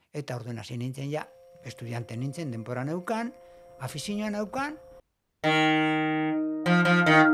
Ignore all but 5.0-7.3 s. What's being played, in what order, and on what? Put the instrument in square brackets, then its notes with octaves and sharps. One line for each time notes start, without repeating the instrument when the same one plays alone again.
[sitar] D#3
F3
F3
D#3